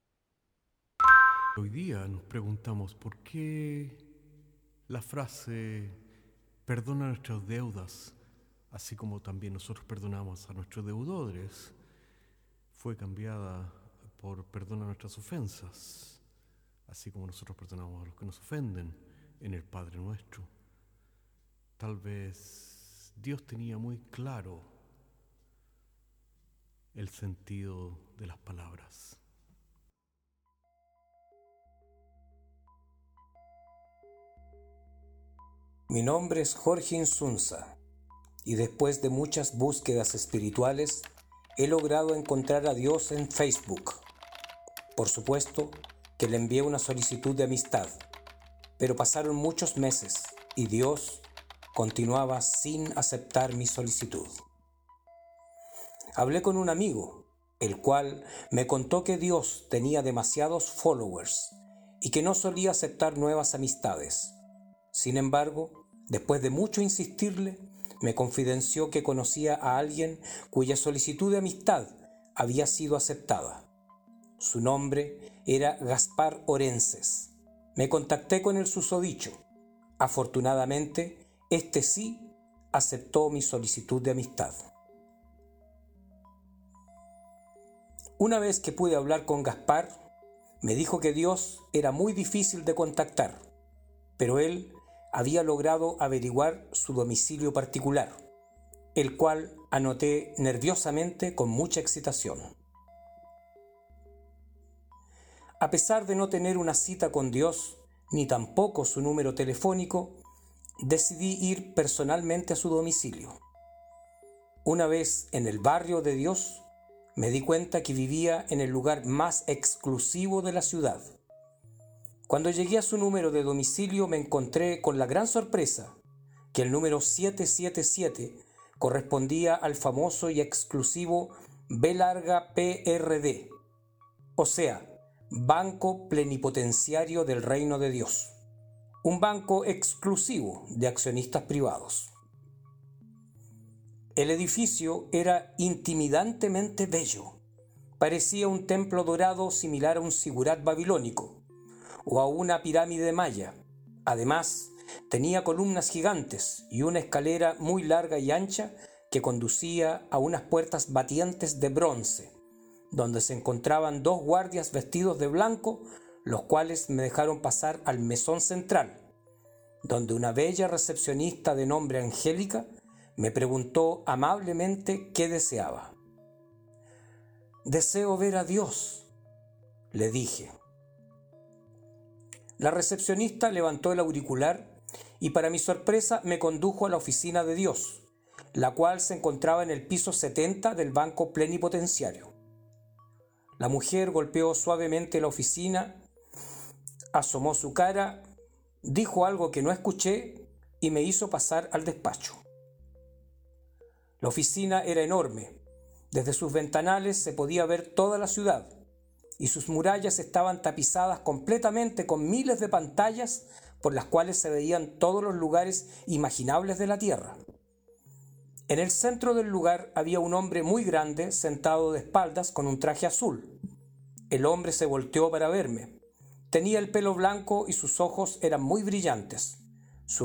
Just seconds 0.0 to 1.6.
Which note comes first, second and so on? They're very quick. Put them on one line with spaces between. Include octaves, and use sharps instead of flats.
E6 C6 G6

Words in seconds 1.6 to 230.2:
hoy día nos preguntamos por qué la frase perdona nuestras deudas, así como también nosotros perdonamos a nuestros deudores, fue cambiada por perdona nuestras ofensas, así como nosotros perdonamos a los que nos ofenden en el Padre nuestro. Tal vez Dios tenía muy claro el sentido de las palabras. Mi nombre es Jorge Insunza y después de muchas búsquedas espirituales he logrado encontrar a Dios en Facebook. Por supuesto que le envié una solicitud de amistad, pero pasaron muchos meses y Dios continuaba sin aceptar mi solicitud. Hablé con un amigo, el cual me contó que Dios tenía demasiados followers y que no solía aceptar nuevas amistades. Sin embargo, después de mucho insistirle, me confidenció que conocía a alguien cuya solicitud de amistad había sido aceptada. Su nombre era Gaspar Orenses. Me contacté con el susodicho. Afortunadamente, este sí aceptó mi solicitud de amistad. Una vez que pude hablar con Gaspar, me dijo que Dios era muy difícil de contactar, pero él había logrado averiguar su domicilio particular, el cual anoté nerviosamente con mucha excitación. A pesar de no tener una cita con Dios, ni tampoco su número telefónico, decidí ir personalmente a su domicilio. Una vez en el barrio de Dios, me di cuenta que vivía en el lugar más exclusivo de la ciudad. Cuando llegué a su número de domicilio me encontré con la gran sorpresa que el número 777 correspondía al famoso y exclusivo B larga PRD, o sea, Banco Plenipotenciario del Reino de Dios, un banco exclusivo de accionistas privados. El edificio era intimidantemente bello. Parecía un templo dorado similar a un sigurat babilónico o a una pirámide maya. Además, tenía columnas gigantes y una escalera muy larga y ancha que conducía a unas puertas batientes de bronce, donde se encontraban dos guardias vestidos de blanco, los cuales me dejaron pasar al mesón central, donde una bella recepcionista de nombre Angélica me preguntó amablemente qué deseaba. Deseo ver a Dios, le dije. La recepcionista levantó el auricular y para mi sorpresa me condujo a la oficina de Dios, la cual se encontraba en el piso 70 del Banco Plenipotenciario. La mujer golpeó suavemente la oficina, asomó su cara, dijo algo que no escuché y me hizo pasar al despacho. La oficina era enorme. Desde sus ventanales se podía ver toda la ciudad y sus murallas estaban tapizadas completamente con miles de pantallas por las cuales se veían todos los lugares imaginables de la Tierra. En el centro del lugar había un hombre muy grande sentado de espaldas con un traje azul. El hombre se volteó para verme. Tenía el pelo blanco y sus ojos eran muy brillantes. Su